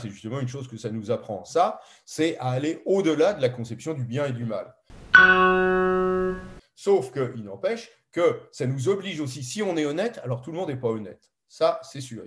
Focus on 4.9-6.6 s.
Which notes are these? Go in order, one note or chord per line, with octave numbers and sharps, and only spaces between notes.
F#3 C#6 F#6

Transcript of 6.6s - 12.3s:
Sauf qu'il n'empêche que ça nous oblige aussi, si on est honnête, alors tout le monde n'est pas honnête. Ça, c'est sûr.